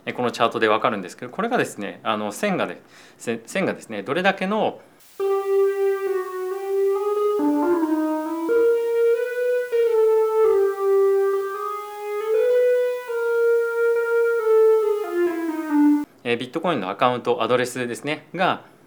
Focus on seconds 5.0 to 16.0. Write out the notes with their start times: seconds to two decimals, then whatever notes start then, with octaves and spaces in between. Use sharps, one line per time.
5.20 G4
6.07 F#4
6.51 G4
6.95 G#4
7.16 G#4
7.39 D4
7.63 F4
7.73 E4
7.82 D#4
8.26 E4
8.49 A#4
9.14 B4
9.72 A#4
9.87 A4
10.44 G4
11.33 G4
11.54 G#4
12.21 A4
12.34 B4
12.50 B4
13.08 A#4
13.96 A#4
14.39 A4
14.83 G#4
15.04 F4
15.26 E4
15.48 D#4
15.70 D4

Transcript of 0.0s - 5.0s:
このチャートで分かるんですけどこれがですねあの線がで線がですねどれだけの